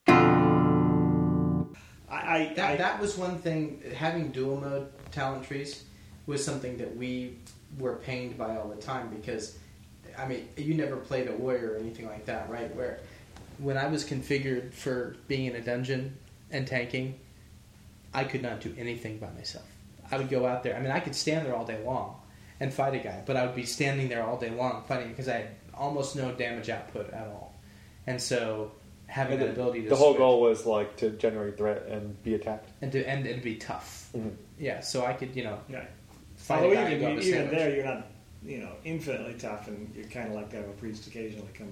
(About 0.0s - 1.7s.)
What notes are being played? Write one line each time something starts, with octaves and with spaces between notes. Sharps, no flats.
F2 B2 D3 F4